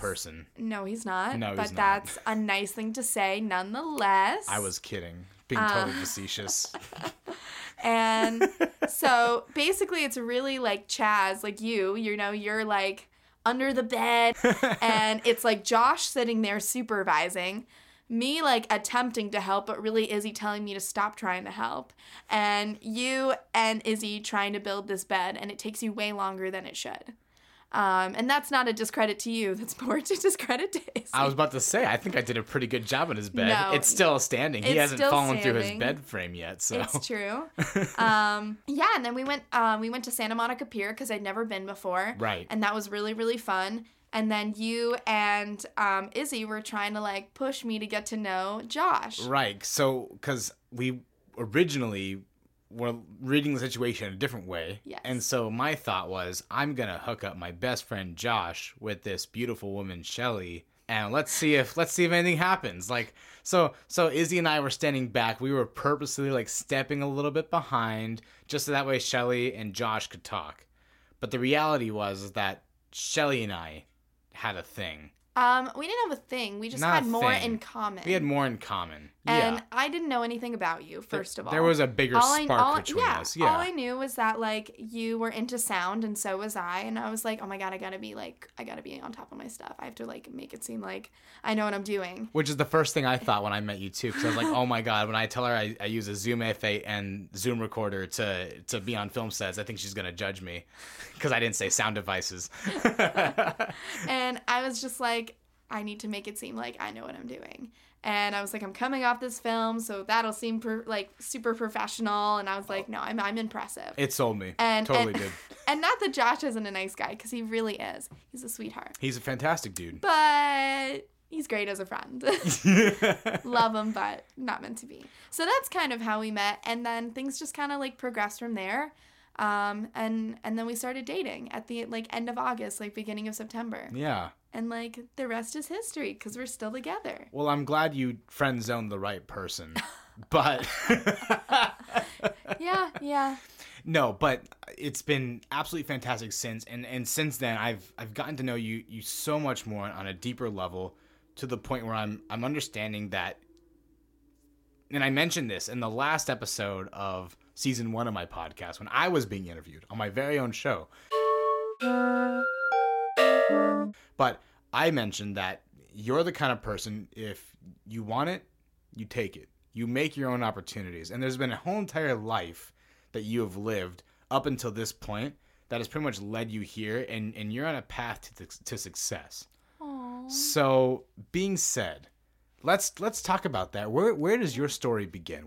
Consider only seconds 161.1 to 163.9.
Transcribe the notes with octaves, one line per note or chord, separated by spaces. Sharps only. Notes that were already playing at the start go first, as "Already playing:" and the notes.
A4 D5 C#6
B3 C5 F6
A#4 G5
C4 A#4 C#5 D#5 E5 D6
G#3 D4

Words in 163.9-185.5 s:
But I mentioned that you're the kind of person if you want it, you take it. You make your own opportunities. And there's been a whole entire life that you have lived up until this point that has pretty much led you here and, and you're on a path to, to success. Aww. So, being said, let's let's talk about that. Where where does your story begin?